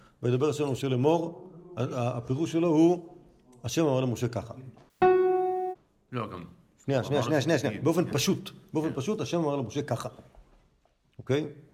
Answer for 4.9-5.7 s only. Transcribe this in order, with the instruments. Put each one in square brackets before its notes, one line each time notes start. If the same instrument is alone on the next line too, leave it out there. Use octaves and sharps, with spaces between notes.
[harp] F#4